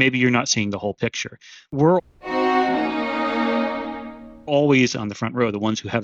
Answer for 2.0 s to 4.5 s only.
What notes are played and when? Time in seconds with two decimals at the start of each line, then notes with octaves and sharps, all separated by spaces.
2.24 C4 D#4 F#4
2.71 A#3 C#4 D#4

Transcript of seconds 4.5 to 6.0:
always on the front row, the ones who have